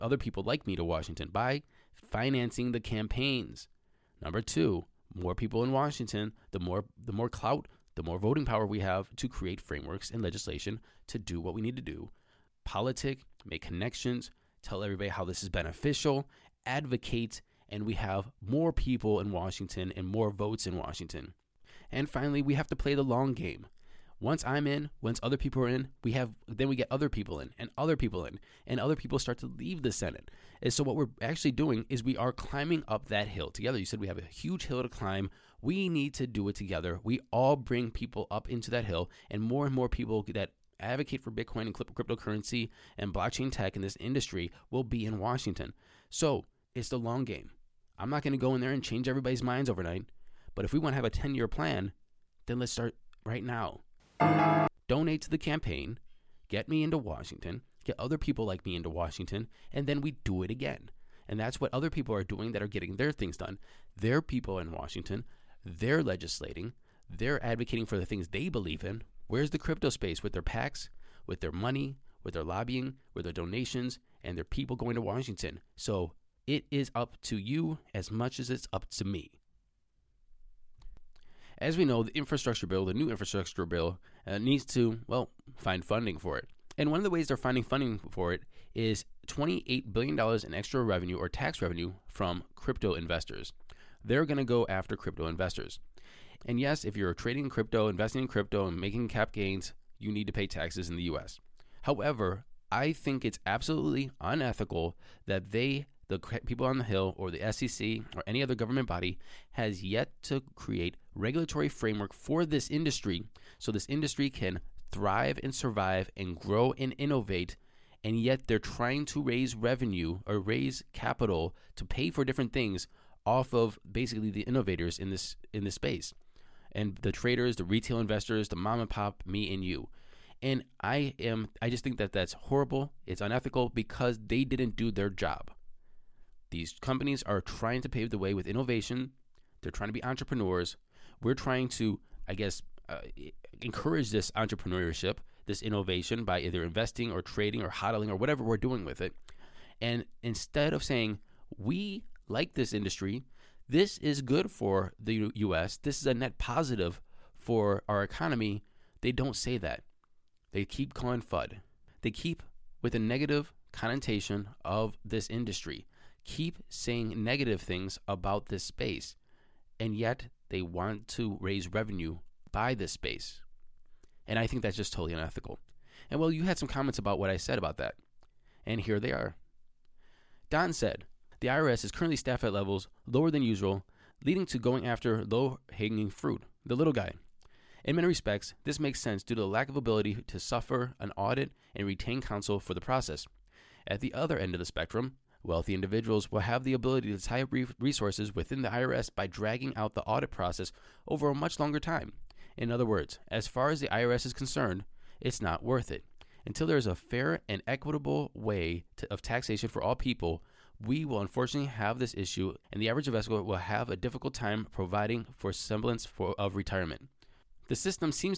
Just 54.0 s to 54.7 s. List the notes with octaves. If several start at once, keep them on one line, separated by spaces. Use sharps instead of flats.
G#1 G#2 E3 F5 A5
E5 G#5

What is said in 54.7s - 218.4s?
Donate to the campaign, get me into Washington, get other people like me into Washington, and then we do it again. And that's what other people are doing that are getting their things done. Their people in Washington, they're legislating, they're advocating for the things they believe in. Where's the crypto space with their PACs, with their money, with their lobbying, with their donations, and their people going to Washington? So it is up to you as much as it's up to me. As we know, the infrastructure bill, the new infrastructure bill, uh, needs to, well, find funding for it. And one of the ways they're finding funding for it is $28 billion in extra revenue or tax revenue from crypto investors. They're going to go after crypto investors. And yes, if you're trading crypto, investing in crypto, and making cap gains, you need to pay taxes in the US. However, I think it's absolutely unethical that they the people on the Hill or the SEC or any other government body has yet to create regulatory framework for this industry so this industry can thrive and survive and grow and innovate and yet they're trying to raise revenue or raise capital to pay for different things off of basically the innovators in this in this space and the traders the retail investors the mom and pop me and you and i am i just think that that's horrible it's unethical because they didn't do their job these companies are trying to pave the way with innovation. They're trying to be entrepreneurs. We're trying to, I guess, uh, encourage this entrepreneurship, this innovation by either investing or trading or hodling or whatever we're doing with it. And instead of saying, we like this industry, this is good for the US, this is a net positive for our economy, they don't say that. They keep calling FUD. They keep with a negative connotation of this industry keep saying negative things about this space, and yet they want to raise revenue by this space. And I think that's just totally unethical. And well, you had some comments about what I said about that. And here they are. Don said, the IRS is currently staffed at levels lower than usual, leading to going after low hanging fruit, the little guy. In many respects, this makes sense due to the lack of ability to suffer an audit and retain counsel for the process. At the other end of the spectrum, Wealthy individuals will have the ability to tie up resources within the IRS by dragging out the audit process over a much longer time. In other words, as far as the IRS is concerned, it's not worth it. Until there is a fair and equitable way to, of taxation for all people, we will unfortunately have this issue, and the average investor will have a difficult time providing for semblance for, of retirement. The system seems